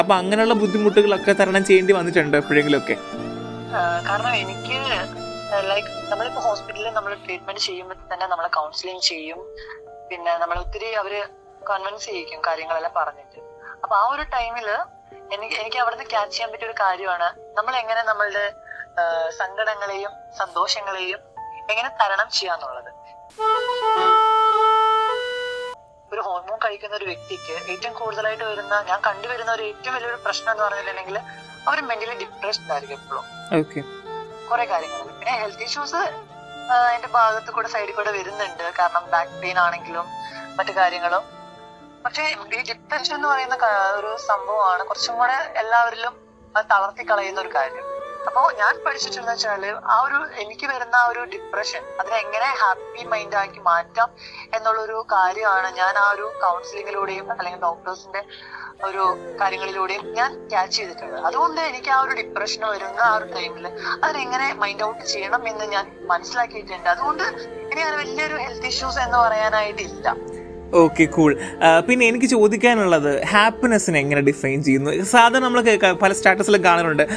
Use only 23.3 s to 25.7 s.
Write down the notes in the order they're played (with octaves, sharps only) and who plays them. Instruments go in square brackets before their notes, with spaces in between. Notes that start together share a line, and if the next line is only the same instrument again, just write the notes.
[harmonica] A4
B4
B4
A4
F#4 A4
A4
B4